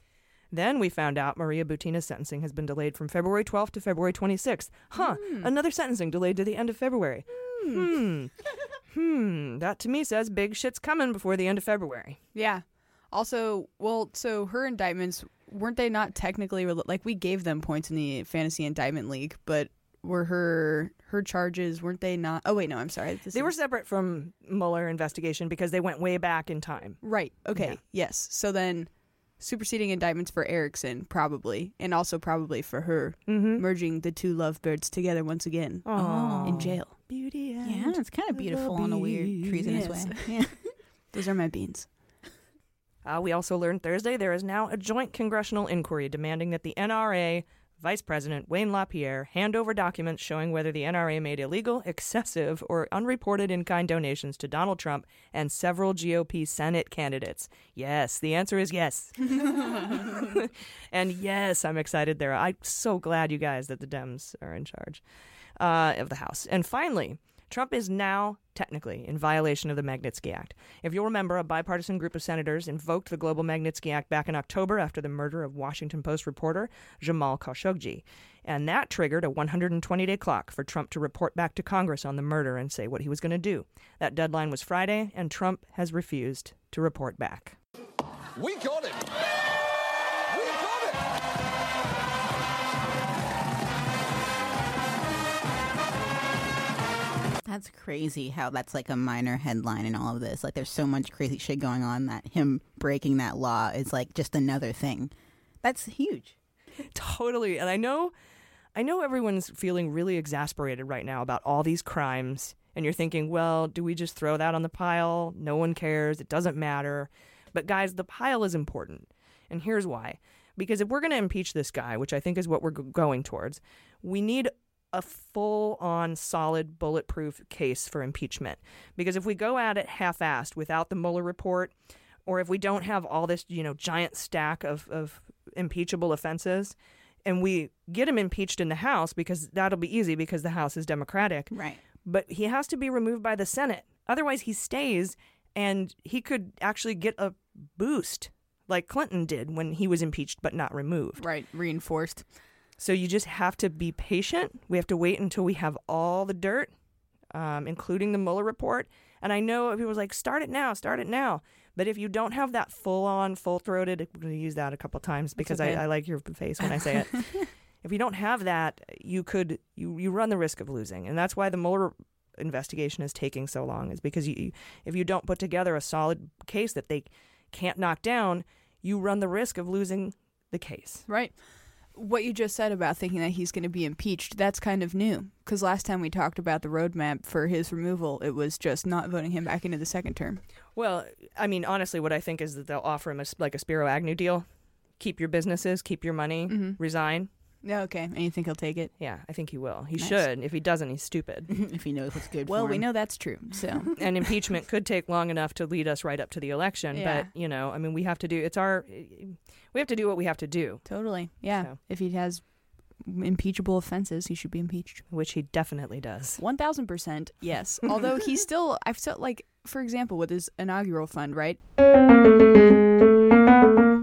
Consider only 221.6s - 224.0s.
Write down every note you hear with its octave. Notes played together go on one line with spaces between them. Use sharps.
C#4
C4
A#3
A3
A3
G#3
G#3
A3
A#3
B3
A3
A#3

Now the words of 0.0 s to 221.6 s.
Then we found out Maria Butina's sentencing has been delayed from February 12th to February 26th. Huh, another sentencing delayed to the end of February. Hmm. hmm. That to me says big shit's coming before the end of February. Yeah. Also, well, so her indictments weren't they not technically like we gave them points in the fantasy indictment league, but were her her charges weren't they not? Oh wait, no, I'm sorry. This They is- were separate from Mueller investigation because they went way back in time. right. Okay. Yes. So then superseding indictments for Erickson probably, and also probably for her merging the two lovebirds together once again Aw. in jail. Beauty. Yeah, it's kind of beautiful in a weird treasonous Yes. way. Yeah. Those are my beans. Uh, we also learned Thursday there is now a joint congressional inquiry demanding that the NRA Vice President Wayne LaPierre hand over documents showing whether the NRA made illegal, excessive, or unreported in kind donations to Donald Trump and several GOP Senate candidates. Yes, the answer is yes. and yes, I'm excited there. I'm so glad you guys that the Dems are in charge uh, of the House. And finally, Trump is now technically in violation of the Magnitsky Act. If you'll remember, a bipartisan group of senators invoked the Global Magnitsky Act back in October after the murder of Washington Post reporter Jamal Khashoggi. And that triggered a 120 day clock for Trump to report back to Congress on the murder and say what he was going to do. That deadline was Friday, and Trump has refused to report back. We got it. That's crazy how that's like a minor headline in all of this. Like there's so much crazy shit going on that him breaking that law is like just another thing. That's huge. totally and i know i know everyone's feeling really exasperated right now about all these crimes and you're thinking well do we just throw that on the pile no one cares it doesn't matter but guys the pile is important and here's why because if we're going to impeach this guy which i think is what we're g- going towards we need a full on solid bulletproof case for impeachment because if we go at it half-assed without the Mueller report or if we don't have all this, you know, giant stack of, of impeachable offenses, and we get him impeached in the House because that'll be easy because the House is Democratic. Right. But he has to be removed by the Senate. Otherwise, he stays and he could actually get a boost like Clinton did when he was impeached but not removed. Right. Reinforced. So you just have to be patient. We have to wait until we have all the dirt, um, including the Mueller report. And I know people are like, start it now, start it now. But if you don't have that full on, full throated, I'm going to use that a couple times because okay. I, I like your face when I say it. if you don't have that, you could you you run the risk of losing, and that's why the Mueller investigation is taking so long. Is because you if you don't put together a solid case that they can't knock down, you run the risk of losing the case. Right. What you just said about thinking that he's going to be impeached, that's kind of new. Because last time we talked about the roadmap for his removal, it was just not voting him back into the second term. Well, I mean, honestly, what I think is that they'll offer him a, like a Spiro Agnew deal. Keep your businesses, keep your money, Mhm. resign. Yeah, okay. And you think he'll take it? Yeah, I think he will. He Nice. should. If he doesn't, he's stupid. if he knows what's good for him. Well, for we him. know that's true. So and impeachment could take long enough to lead us right up to the election. Yeah. But you know, I mean, we have to do. It's our. We have to do what we have to do. Totally. Yeah. So. If he has impeachable offenses, he should be impeached. Which he definitely does. 1000% yes. Although he's still, I've felt like, for example, with his inaugural fund, right?